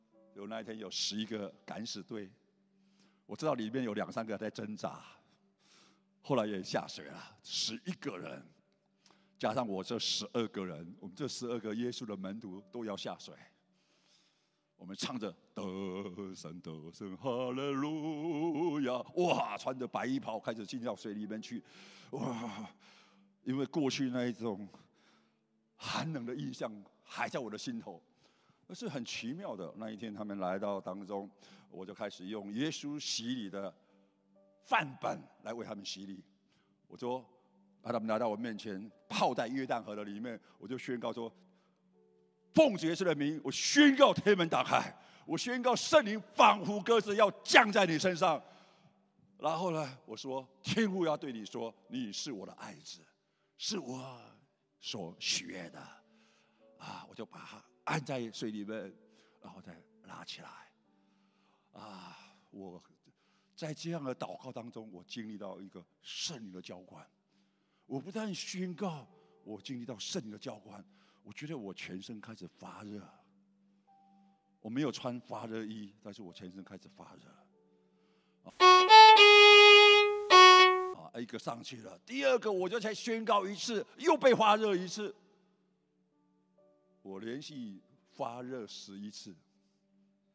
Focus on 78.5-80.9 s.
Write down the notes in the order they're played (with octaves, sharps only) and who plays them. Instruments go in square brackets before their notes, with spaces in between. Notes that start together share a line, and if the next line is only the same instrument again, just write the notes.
[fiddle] F#4
A4
G#4
F#4